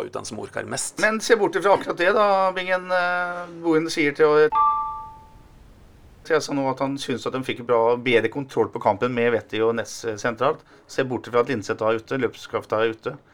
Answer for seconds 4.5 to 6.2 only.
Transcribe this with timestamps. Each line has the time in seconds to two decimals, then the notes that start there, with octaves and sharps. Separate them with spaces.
4.52 A5 D6